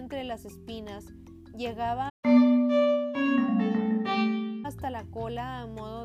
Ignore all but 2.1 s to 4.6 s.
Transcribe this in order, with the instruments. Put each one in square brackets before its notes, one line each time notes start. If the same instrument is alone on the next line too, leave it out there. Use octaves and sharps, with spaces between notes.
[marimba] B3 [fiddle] D5
[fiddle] D5
[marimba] C#4 [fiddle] C#5
[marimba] B3
A3
G3
[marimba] A3 [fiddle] A4
[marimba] A3
A3
[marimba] A3 [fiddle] G4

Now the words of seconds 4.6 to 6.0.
hasta la cola a modo